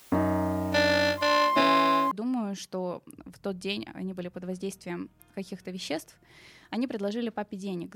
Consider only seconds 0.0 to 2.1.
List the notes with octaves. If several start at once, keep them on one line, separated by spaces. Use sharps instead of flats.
F#2 D#4
D4
D4 C6
E3 C#4